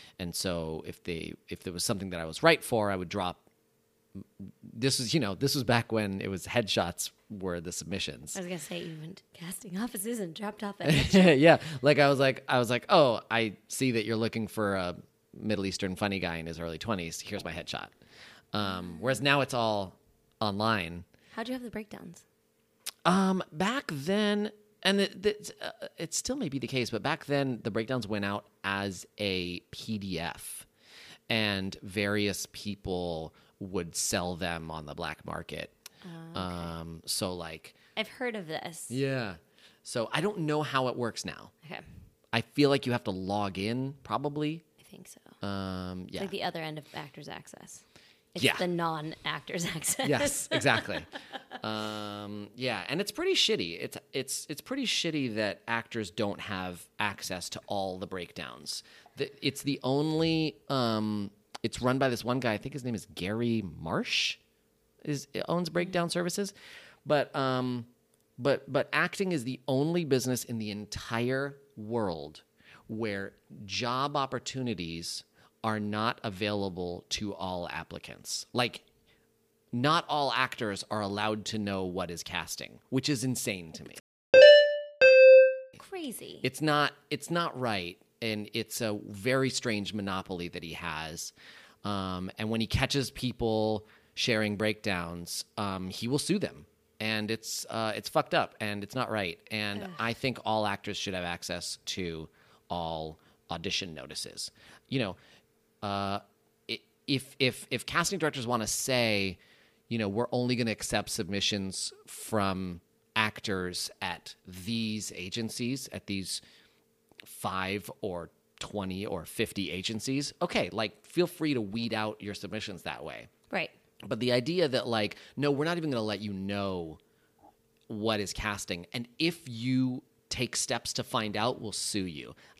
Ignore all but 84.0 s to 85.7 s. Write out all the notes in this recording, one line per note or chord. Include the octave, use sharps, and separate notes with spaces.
C5
D5
C5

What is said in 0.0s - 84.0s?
and so if they if there was something that I was right for, I would drop this was you know this was back when it was headshots were the submissions. I was gonna say you went casting offices and dropped off yeah like i was like i was like oh i see that you're looking for a middle eastern funny guy in his early 20s here's my headshot. Um, whereas now it's all online. How'd you have the breakdowns? Um, back then and it, it, uh, it still may be the case but back then the breakdowns went out as a pdf and various people would sell them on the black market. Um, so like I've heard of this. yeah. So i don't know how it works now. Okay, i feel like you have to log in probably. I think so. um, yeah. Like the other end of Actors Access. It's Yeah. the non-actors access. yes exactly um, yeah and it's pretty shitty it's it's it's pretty shitty that actors don't have access to all the breakdowns The- it's the only um, it's run by this one guy i think his name is gary marsh is owns breakdown services but um but but acting is the only business in the entire world where job opportunities are not available to all applicants. Like not all actors are allowed to know what is casting which is insane to me.